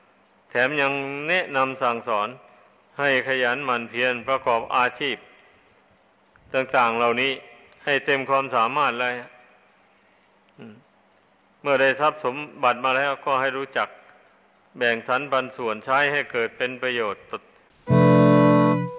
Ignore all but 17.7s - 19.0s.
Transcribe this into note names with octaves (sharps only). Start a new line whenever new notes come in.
C3 F3 A3 D4 B4